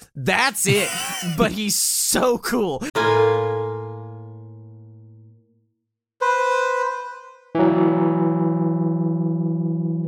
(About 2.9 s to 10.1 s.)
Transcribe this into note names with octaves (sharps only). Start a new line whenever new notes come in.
A2 A#3 F4 G#5
B4 C5
E3 F#3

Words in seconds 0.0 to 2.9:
That's it. but he's so cool.